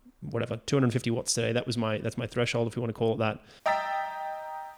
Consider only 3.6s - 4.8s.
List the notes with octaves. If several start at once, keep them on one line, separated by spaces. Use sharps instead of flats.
D#5 G5 A#5 E6 A6 B6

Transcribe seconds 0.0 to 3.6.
whatever 250 watts today. That was my that's my threshold if you want to call it that.